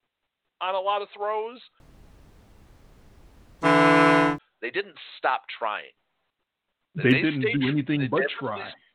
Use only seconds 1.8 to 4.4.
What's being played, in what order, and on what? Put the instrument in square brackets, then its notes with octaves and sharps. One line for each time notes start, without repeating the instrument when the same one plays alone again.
[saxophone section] D3 E3